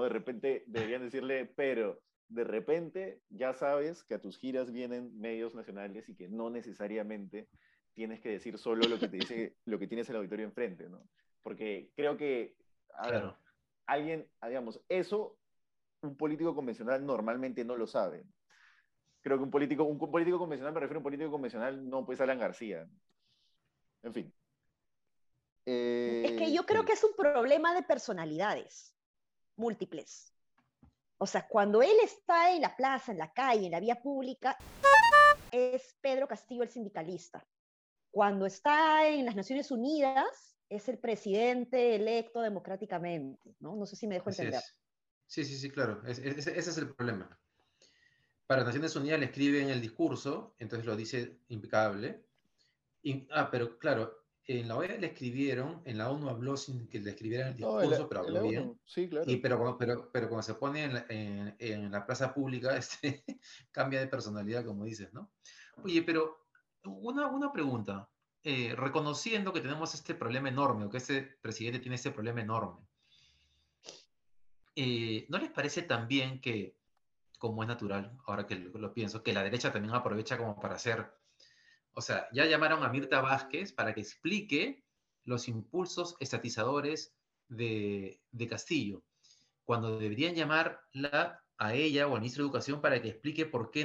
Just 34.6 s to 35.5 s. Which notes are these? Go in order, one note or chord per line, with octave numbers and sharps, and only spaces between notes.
C#5
A5
A#5
D5